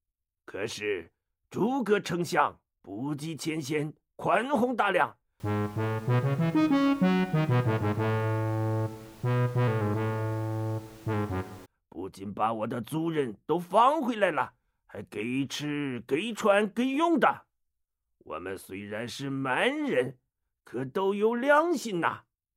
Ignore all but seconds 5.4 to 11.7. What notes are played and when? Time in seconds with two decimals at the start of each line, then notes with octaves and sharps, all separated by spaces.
5.44 G#2
5.76 A2
6.08 B2
6.23 C#3
6.38 E3
6.55 D#4
6.70 C#4
7.01 F#3
7.33 D#3
7.49 B2
7.66 A2
7.81 G#2
7.97 A2
9.23 B2
9.55 B2
9.67 A2
9.81 G#2
9.94 A2
11.06 A2
11.13 G#2
11.29 F#2